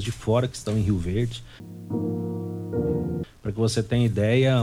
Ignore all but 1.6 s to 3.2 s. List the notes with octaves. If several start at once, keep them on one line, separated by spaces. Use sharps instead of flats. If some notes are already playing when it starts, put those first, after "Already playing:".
Already playing: G#2 F3 A#3
G#2 F3 A#3
F1 D#2 D3 F3 A#3 A#4